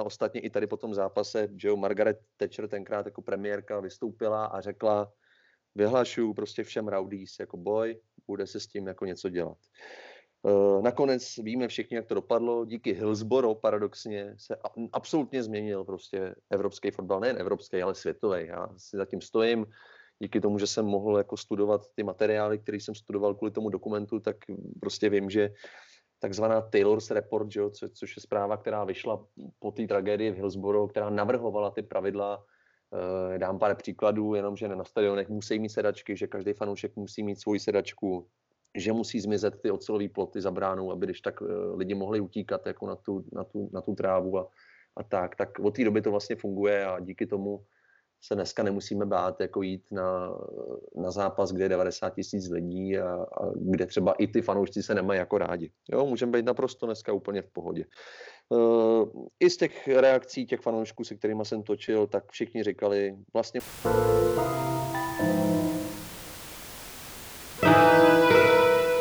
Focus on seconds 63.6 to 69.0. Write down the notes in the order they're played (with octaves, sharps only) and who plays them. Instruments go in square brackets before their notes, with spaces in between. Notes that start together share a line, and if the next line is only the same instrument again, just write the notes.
[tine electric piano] A1 A#3 F4 A4 B4 C5
C3 E4 E5 F5 A#5 D#6
G5 B5 A6
G#2 E3 F3 D#4 C5 E5
[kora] E3 D#4 E5 [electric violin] B4
[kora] A#4 E5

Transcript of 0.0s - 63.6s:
Ostatně i tady po tom zápase, že jo, Margaret Thatcher tenkrát jako premiérka vystoupila a řekla, vyhlašuju prostě všem rowdies jako boj, bude se s tím jako něco dělat. Eh, nakonec víme všichni, jak to dopadlo. Díky Hillsboro paradoxně se absolutně změnil prostě evropský fotbal, nejen evropský, ale světový. Já si zatím stojím díky tomu, že jsem mohl jako studovat ty materiály, které jsem studoval kvůli tomu dokumentu, tak prostě vím, že takzvaná Taylor's Report, jo, co, což je zpráva, která vyšla po té tragédii v Hillsborough, která navrhovala ty pravidla. E, dám pár příkladů, jenom, že na stadionech musí mít sedačky, že každý fanoušek musí mít svoji sedačku, že musí zmizet ty ocelové ploty za bránou, aby když tak e, lidi mohli utíkat jako na tu, na tu, na tu trávu a, a tak. Tak od té doby to vlastně funguje a díky tomu se dneska nemusíme bát jako jít na, na zápas, kde je 90 tisíc lidí a, a kde třeba i ty fanoušci se nemají jako rádi. Jo, můžeme být naprosto dneska úplně v pohodě. Uh, I z těch reakcí těch fanoušků, se kterými jsem točil, tak všichni říkali, vlastně